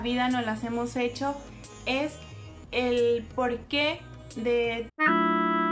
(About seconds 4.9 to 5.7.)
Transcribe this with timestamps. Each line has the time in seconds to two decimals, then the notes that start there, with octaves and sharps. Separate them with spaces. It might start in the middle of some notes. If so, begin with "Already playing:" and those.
5.00 D#4
5.07 F#3 A3 D4 E4 F4